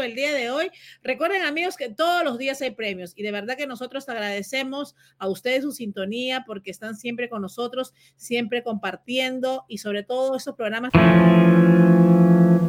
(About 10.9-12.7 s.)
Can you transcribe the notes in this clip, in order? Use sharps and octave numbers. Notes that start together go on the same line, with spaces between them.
E3 F3 A3 C#4